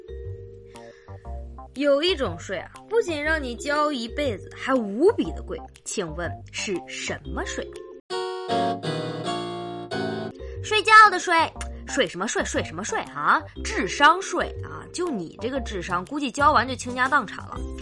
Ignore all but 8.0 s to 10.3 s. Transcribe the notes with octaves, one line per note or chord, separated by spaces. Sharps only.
F#4 A#4
F#2 A2 F3 F#3 A#3 C#4
A#1 B2 D#3 E3 B4
A#1 D4 C#5 F5
A1 F#2 C3 F#5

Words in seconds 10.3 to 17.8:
睡觉的睡，睡什么睡？睡什么睡啊？智商税啊！就你这个智商，估计交完就倾家荡产了。